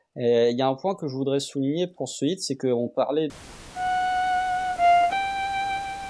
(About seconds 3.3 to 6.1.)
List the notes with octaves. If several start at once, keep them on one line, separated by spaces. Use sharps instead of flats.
F#5
F5
G5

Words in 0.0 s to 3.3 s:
Il y a un point que je voudrais souligner pour ce hit, c'est qu'on parlait